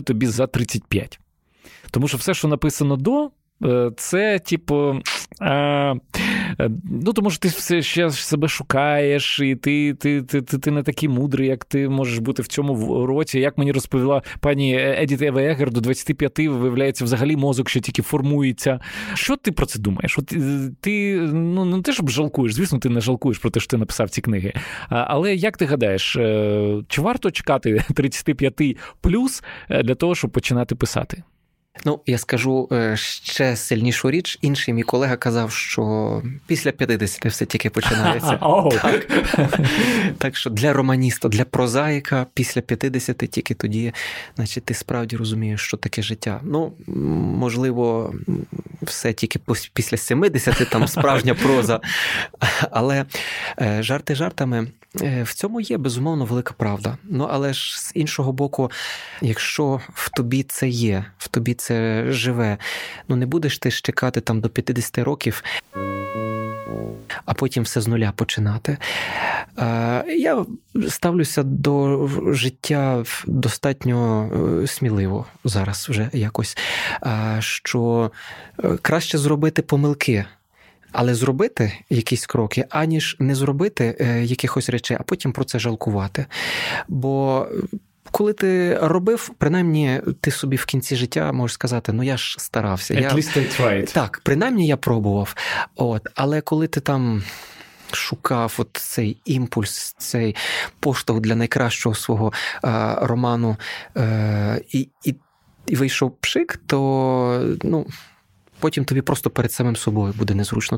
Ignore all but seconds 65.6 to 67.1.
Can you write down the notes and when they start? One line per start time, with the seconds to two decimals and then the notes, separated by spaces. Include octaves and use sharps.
65.75 G2 C#5
66.14 A2
66.66 A1